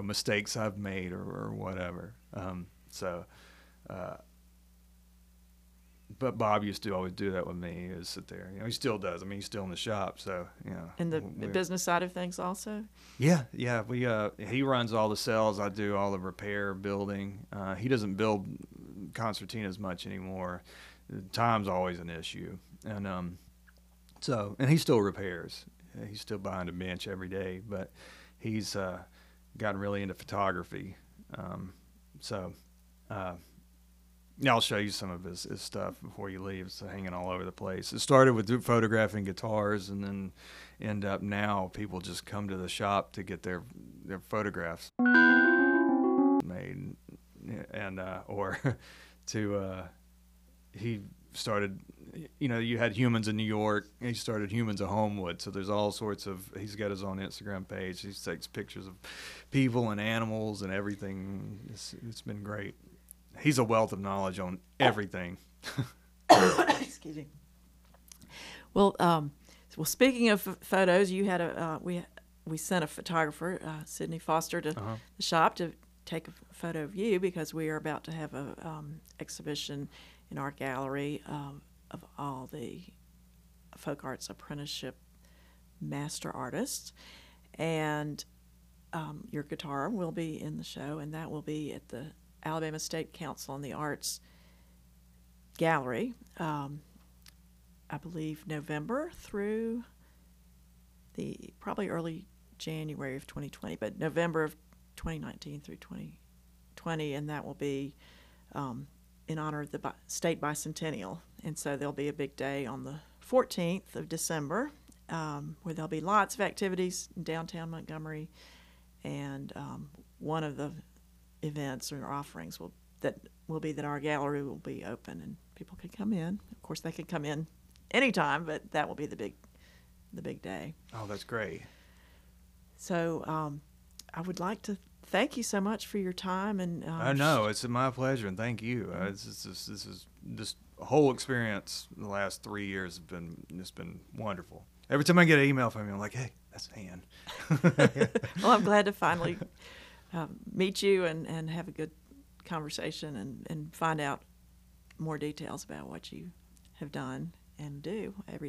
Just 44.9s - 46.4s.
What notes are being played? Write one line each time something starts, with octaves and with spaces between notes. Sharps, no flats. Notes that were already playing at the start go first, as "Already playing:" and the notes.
B3
F#6
E4 G6
C4
F4
C#4
E4
C4
F#4
C#4